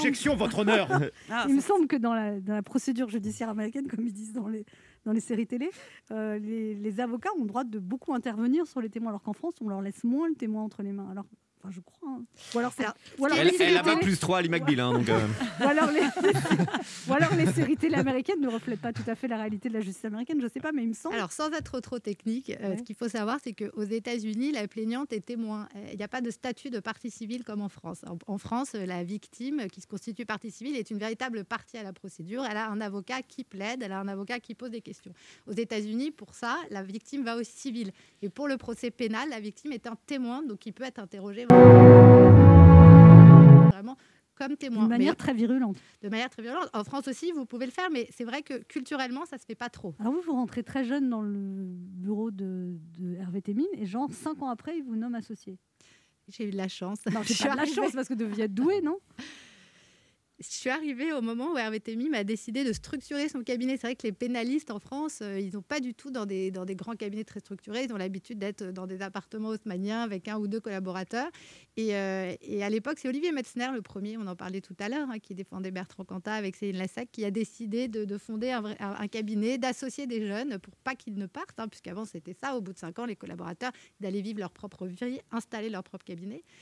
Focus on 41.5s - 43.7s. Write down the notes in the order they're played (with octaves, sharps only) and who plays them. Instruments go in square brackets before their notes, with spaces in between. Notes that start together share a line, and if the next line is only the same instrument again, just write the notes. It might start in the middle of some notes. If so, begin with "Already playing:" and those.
Already playing: [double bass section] C3 D#3 F#3 B3
[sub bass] A2
G#2
[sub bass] G2 [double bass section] E3 A3 C#4
[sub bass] F2
F2
G#2
A2
A#2
C3
C#3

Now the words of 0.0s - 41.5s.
objection, votre honneur. Ah, il me semble que dans la, dans la procédure judiciaire américaine, comme ils disent dans les, dans les séries télé, euh, les, les avocats ont le droit de beaucoup intervenir sur les témoins, alors qu'en France, on leur laisse moins le témoin entre les mains. Alors, enfin, je crois. hein. Ou alors, Alors, ou alors Elle, les elle séries a pas plus 3 à l'IMACBIL, hein, donc. euh, ou alors les, ou alors les séries télé américaines ne reflètent pas tout à fait la réalité de la justice américaine. Je sais pas, mais il me semble. Alors, sans être trop technique, euh, ce qu'il faut savoir, c'est qu'aux États-Unis, la plaignante est témoin. Euh, Il n'y a pas de statut de partie civile comme en France. En, en France, la victime qui se constitue partie civile est une véritable partie à la procédure. Elle a un avocat qui plaide, elle a un avocat qui pose des questions. Aux États-Unis, pour ça, la victime va au civil. Et pour le procès pénal, la victime est un témoin, donc il peut être interrogé